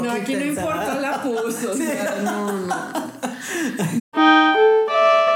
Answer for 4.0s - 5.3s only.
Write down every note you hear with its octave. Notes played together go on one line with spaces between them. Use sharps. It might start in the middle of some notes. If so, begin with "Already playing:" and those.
D#4 G5
A4
D5 E5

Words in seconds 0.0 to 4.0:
No, aquí no importa la pus. O sea, no, no.